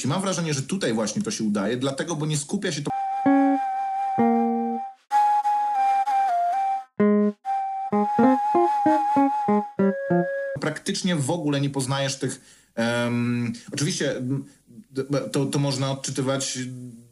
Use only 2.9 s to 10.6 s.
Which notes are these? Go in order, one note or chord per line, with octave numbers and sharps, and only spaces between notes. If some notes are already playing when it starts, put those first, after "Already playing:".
Already playing: G5
C#4
A#3
G#5
G#5
G5
G#5
G5
F5
G5
G#3
G5
G#3 G#5
A#3
C4
F4
D#4
C#4
G#3
G3 C#5
F3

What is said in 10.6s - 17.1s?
praktycznie w ogóle, nie poznajesz tych. Um, oczywiście to, to można odczytywać